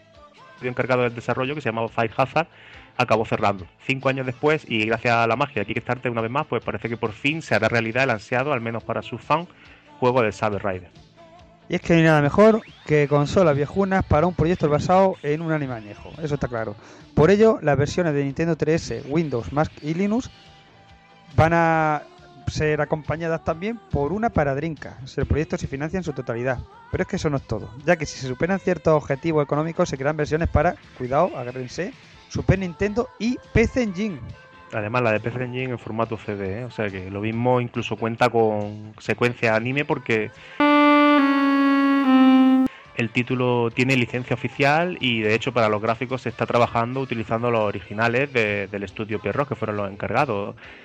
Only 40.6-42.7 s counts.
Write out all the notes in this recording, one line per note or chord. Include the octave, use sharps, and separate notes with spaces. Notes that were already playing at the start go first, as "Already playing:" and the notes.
Already playing: D4
C#4
C4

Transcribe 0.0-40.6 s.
encargado del desarrollo, que se llamaba Fight Hazard, acabó cerrando. Cinco años después, y gracias a la magia de Kickstarter una vez más, pues parece que por fin se hará realidad el ansiado, al menos para sus fans, juego de Saber Rider. Y es que no hay nada mejor que consolas viejunas para un proyecto basado en un anime añejo, eso está claro. Por ello, las versiones de Nintendo 3S, Windows, Mac y Linux van a ser acompañadas también por una para Dreamcast. El proyecto se financia en su totalidad. Pero es que eso no es todo, ya que si se superan ciertos objetivos económicos se crean versiones para, cuidado, agárrense, Super Nintendo y PC Engine. Además la de PC Engine en formato CD, ¿eh? o sea que lo mismo incluso cuenta con secuencia anime porque